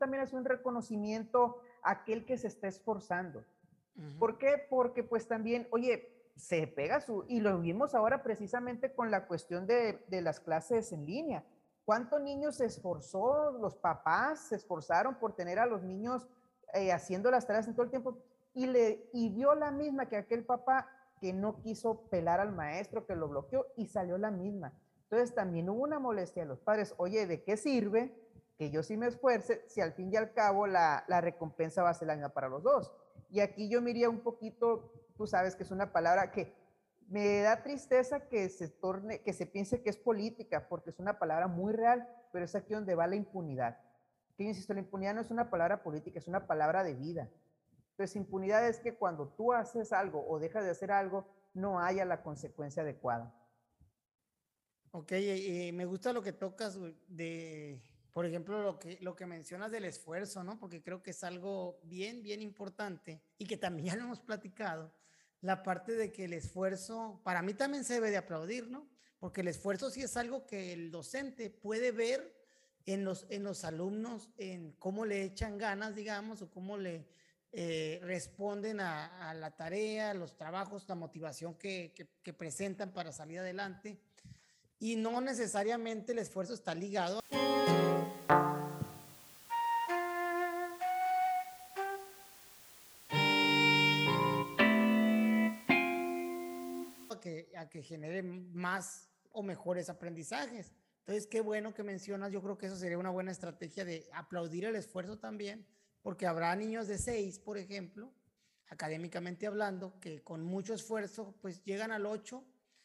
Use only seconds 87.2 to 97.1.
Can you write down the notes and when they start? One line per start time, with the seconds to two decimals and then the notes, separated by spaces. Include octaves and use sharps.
87.32 A#2 C4 C#4 G#4 A5 G#6
87.67 E3 F#3 C#4 A4
88.30 D3 F3
89.50 A#5
89.89 F4
90.81 F#5
91.76 G4
93.12 D3 G3 A#4
94.06 A#1 B5 C6
94.59 A3 B3 C4 E4 G4 D5
95.69 C4 F4 F5 G5 G#5